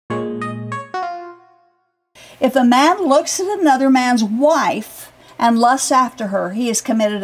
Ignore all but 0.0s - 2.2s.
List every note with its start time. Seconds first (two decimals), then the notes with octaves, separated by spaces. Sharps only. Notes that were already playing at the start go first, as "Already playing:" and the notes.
0.10 A#2 G#3 C#5
0.41 D#5
0.72 C#5
0.94 F#4
1.03 F4